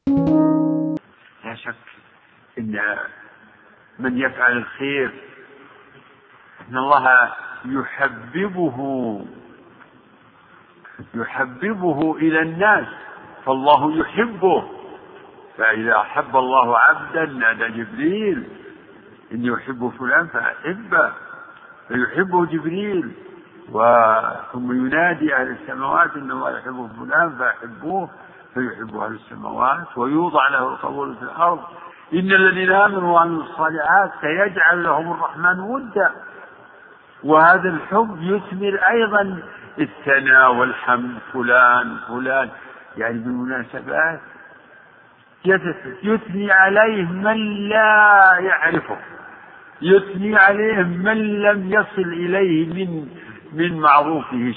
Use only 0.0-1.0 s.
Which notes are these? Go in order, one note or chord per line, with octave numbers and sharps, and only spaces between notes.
C#4
E3
D#4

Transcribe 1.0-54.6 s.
لا شك إن من يفعل الخير إن الله يحببه يحببه إلى الناس فالله يحبه. فإذا أحب الله عبدا نادى جبريل إني أحب فلان فأحبه فيحبه جبريل ثم ينادي أهل السماوات إن الله يحب فلان فأحبوه فيحب أهل السماوات ويوضع له القبول في الأرض. إن الذين آمنوا وعملوا الصالحات سيجعل لهم الرحمن ودا. وهذا الحب يثمر أيضا الثناء والحمد فلان فلان. يعني بالمناسبات يثني عليه من لا يعرفه. يثني عليه من لم يصل إليه من من معروفه